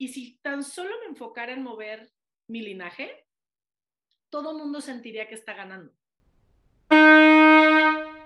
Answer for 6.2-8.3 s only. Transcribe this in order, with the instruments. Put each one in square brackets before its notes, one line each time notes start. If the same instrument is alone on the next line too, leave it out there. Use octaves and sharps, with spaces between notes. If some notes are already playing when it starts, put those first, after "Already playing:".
[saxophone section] D#4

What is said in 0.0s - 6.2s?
Y si tan solo me enfocara en mover mi linaje, todo mundo sentiría que está ganando,